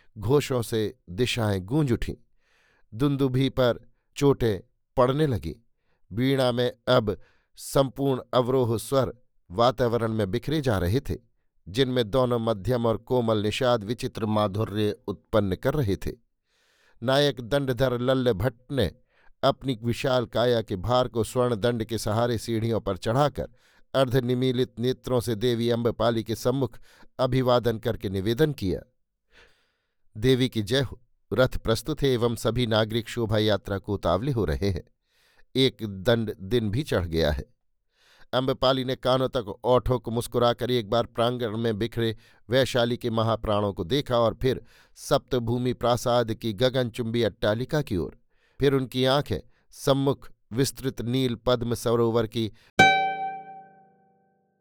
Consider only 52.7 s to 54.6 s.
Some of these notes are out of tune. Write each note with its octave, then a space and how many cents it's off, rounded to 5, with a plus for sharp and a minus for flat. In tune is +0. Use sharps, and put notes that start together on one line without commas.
G5 -25